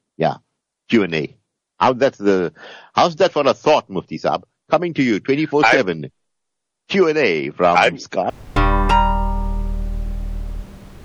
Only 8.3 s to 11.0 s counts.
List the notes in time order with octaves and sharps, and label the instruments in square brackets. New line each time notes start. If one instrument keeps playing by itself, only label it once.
[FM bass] D#1 [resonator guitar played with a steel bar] G2 G3
[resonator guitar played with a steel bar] G3 A#5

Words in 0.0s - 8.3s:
Yeah, Q&A. How that's the, uh, how's that for a thought, Mufti Saab? Coming to you 24-7. Q&A from I'm, Scott.